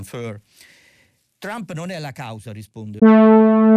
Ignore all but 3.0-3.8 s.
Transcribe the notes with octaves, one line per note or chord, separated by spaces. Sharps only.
A3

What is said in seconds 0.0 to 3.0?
Foer. Trump non è la causa, risponde